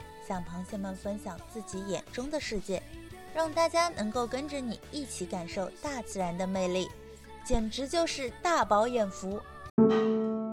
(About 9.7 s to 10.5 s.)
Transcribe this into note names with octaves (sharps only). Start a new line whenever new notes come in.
A3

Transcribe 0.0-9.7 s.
向螃蟹们分享自己眼中的世界，让大家能够跟着你一起感受大自然的魅力，简直就是大饱眼福！